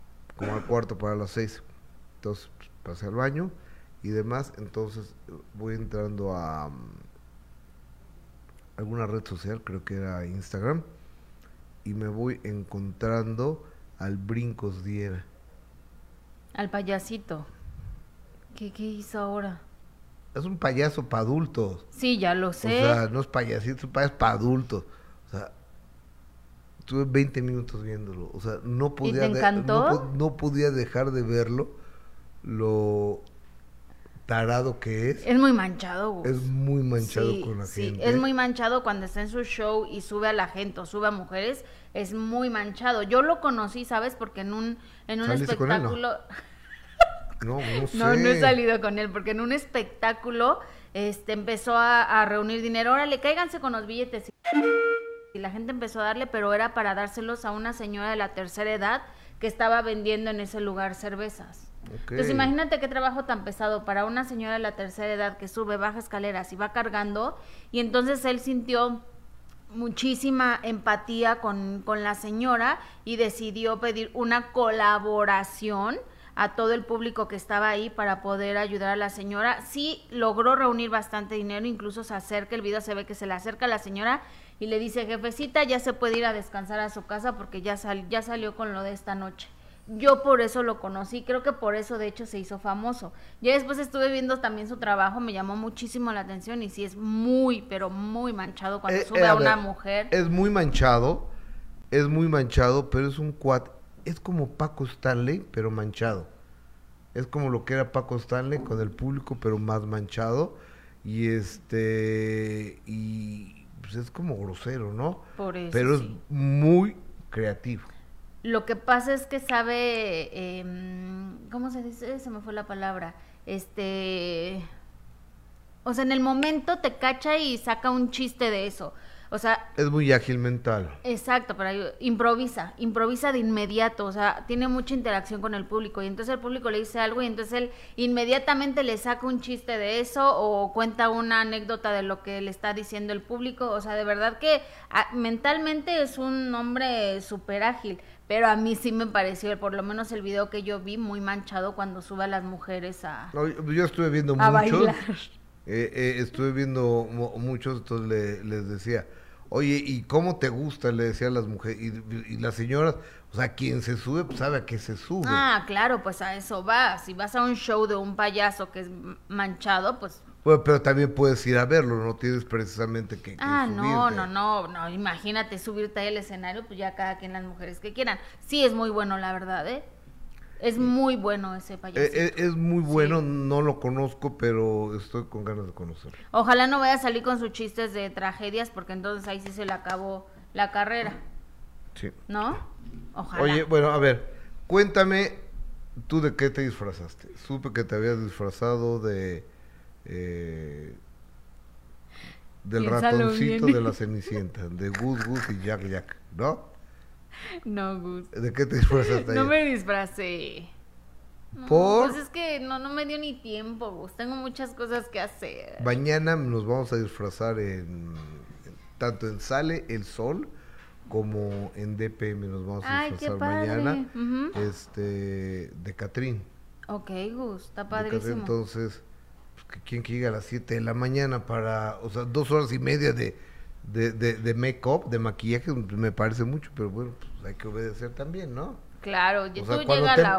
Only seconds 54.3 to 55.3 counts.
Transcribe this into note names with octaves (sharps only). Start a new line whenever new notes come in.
F5
D4
A#4